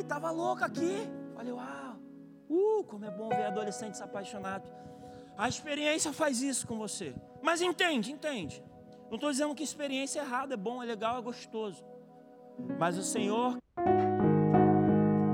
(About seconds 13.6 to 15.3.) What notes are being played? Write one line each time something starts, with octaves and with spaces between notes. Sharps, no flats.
F4
G#2 F#4
D#3 G#3
G#2 F#4
D#3 G#3